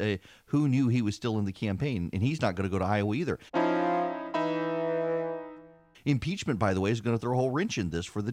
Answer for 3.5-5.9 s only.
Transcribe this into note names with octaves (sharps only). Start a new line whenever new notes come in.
F3 C#4 D#4 E4
E3 D#4 E5 B5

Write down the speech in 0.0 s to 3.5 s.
Uh, who knew he was still in the campaign? And he's not going to go to Iowa either.